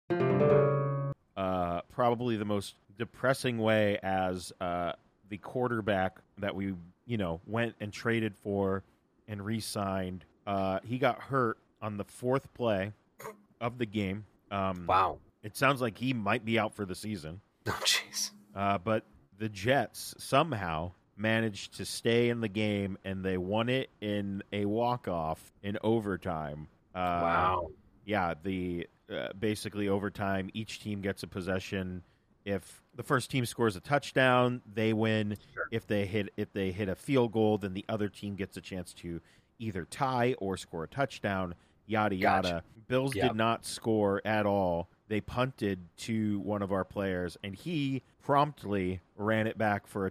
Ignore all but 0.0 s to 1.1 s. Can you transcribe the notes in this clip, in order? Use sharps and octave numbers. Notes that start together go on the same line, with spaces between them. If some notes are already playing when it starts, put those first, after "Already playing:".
F3
C3
G2
D3
C#3